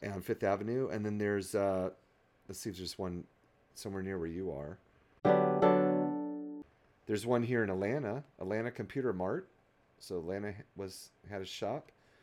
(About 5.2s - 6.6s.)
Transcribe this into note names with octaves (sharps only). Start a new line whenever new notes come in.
D3 F#3 B3 D4 G4
D3 F#3 B3 D4 A4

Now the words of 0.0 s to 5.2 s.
on Fifth Avenue, and then there's uh, let's see if there's one somewhere near where you are.